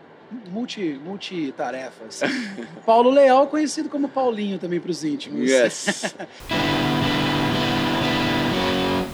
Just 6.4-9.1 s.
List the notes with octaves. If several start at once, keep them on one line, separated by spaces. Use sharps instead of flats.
D3 G3 B3 E4
D3 G3 B3 E4
D3 G3 B3 E4
D3 G3 B3 E4
F#3 A#3 C#4